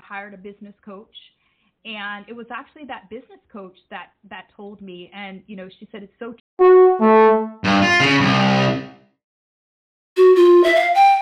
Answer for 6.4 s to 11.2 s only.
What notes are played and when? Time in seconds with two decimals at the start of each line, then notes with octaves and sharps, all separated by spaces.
6.60 F#4
7.01 A3
7.64 G2
7.82 F4
8.00 C#3
8.20 C2
10.17 F#4
10.36 F4
10.64 E5
10.75 F5
10.95 G5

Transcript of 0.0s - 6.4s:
hired a business coach. And it was actually that business coach that that told me and you know she said it's so